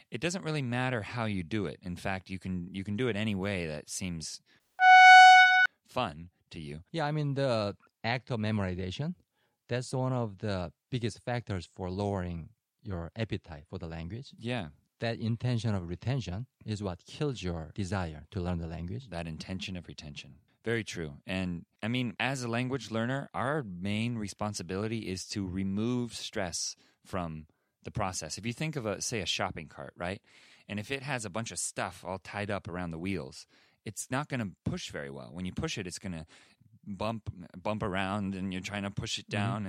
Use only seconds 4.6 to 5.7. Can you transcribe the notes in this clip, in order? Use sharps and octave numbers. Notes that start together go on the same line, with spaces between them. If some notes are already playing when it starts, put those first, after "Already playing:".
F#5